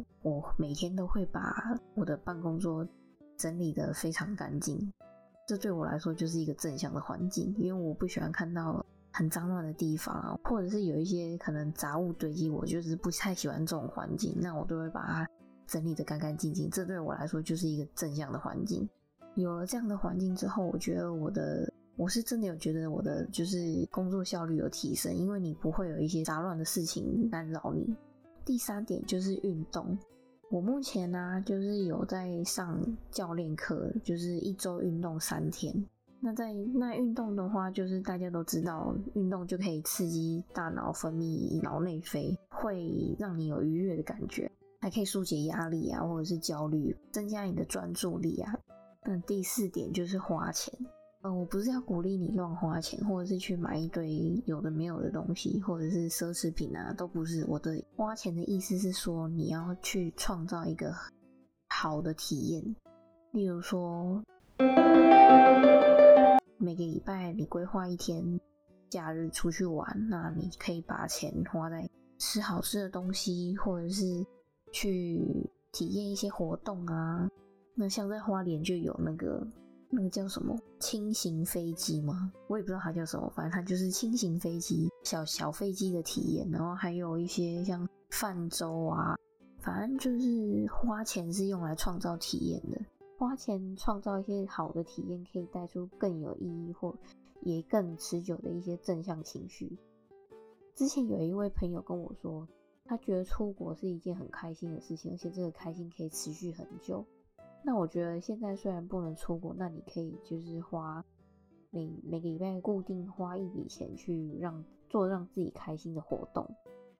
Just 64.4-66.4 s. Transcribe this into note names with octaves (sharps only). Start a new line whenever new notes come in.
C4
E4
C4
G4
C4
C4
D5
D5
D5
C4